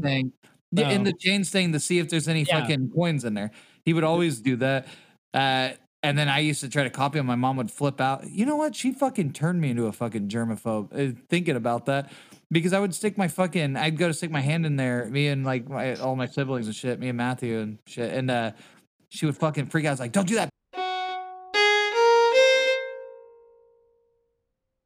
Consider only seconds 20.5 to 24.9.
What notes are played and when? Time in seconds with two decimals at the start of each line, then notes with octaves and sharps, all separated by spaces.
20.74 F#4
21.54 G#4
21.94 A#4
22.34 C5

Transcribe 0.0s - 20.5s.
thing, yeah, in the change thing to see if there's any Yeah. fucking coins in there. He would always do that. Uh, and then I used to try to copy him. My mom would flip out. You know what? She fucking turned me into a fucking germaphobe. Uh, thinking about that, because I would stick my fucking. I'd go to stick my hand in there. Me and like my, all my siblings and shit. Me and Matthew and shit. And uh, she would fucking freak out. It's like, don't do that.